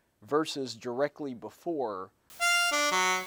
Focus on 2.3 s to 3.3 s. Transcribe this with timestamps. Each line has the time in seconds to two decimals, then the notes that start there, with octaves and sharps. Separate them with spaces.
2.41 F5
2.72 D4
2.92 F#3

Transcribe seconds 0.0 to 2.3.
verses directly before